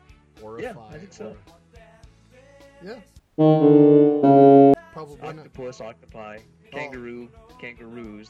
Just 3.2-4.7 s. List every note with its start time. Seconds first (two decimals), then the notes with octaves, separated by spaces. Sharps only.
3.39 D#3
3.60 D3
4.23 C#3